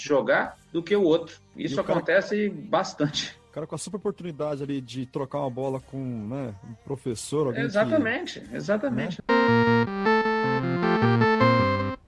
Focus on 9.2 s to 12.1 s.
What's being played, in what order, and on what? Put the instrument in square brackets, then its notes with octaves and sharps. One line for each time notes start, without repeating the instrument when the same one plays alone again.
[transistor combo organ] A#3 C4 A#4
A#2
A#2
G3
A3 A4
A3
C3
F3
A3 G4
A#2 G4
A3 A4
A#2 C4 C5
G2
C4